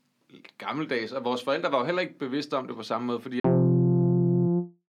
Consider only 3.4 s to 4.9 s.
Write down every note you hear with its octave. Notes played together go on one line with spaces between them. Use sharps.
C3 F3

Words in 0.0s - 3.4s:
gammeldags, og vores forældre var jo heller ikke bevidste om det på samme måde, fordi